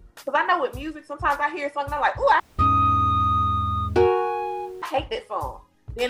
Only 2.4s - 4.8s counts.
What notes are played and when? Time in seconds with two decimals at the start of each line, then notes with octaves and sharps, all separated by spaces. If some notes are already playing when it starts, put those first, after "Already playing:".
2.58 E2 G#2 C#4 D#6
3.96 F#4 A#4 G#5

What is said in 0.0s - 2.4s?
Because I know with music, sometimes I hear something I'm like, "Oh, I